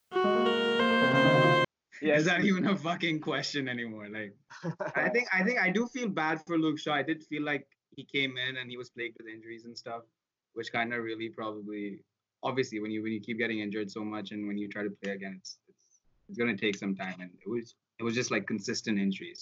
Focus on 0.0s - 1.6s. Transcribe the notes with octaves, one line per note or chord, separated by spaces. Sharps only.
F#4
G#3
A#3
A#4
A#3 C5
A#3
C3 C4
C#3 C#4 C5
D#3 D#4
F#4
F4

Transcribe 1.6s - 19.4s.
Yeah, is that even a fucking question anymore? Like, I think I think I do feel bad for Luke Shaw. I did feel like he came in and he was plagued with injuries and stuff, which kind of really probably obviously when you when you keep getting injured so much and when you try to play again, it's it's, it's gonna take some time. And it was it was just like consistent injuries.